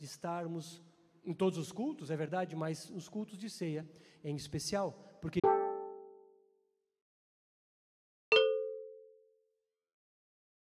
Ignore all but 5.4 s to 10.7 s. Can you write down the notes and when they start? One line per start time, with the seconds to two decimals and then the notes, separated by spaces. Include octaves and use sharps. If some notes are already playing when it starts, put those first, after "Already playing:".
5.44 G4 A4
8.32 A4 C5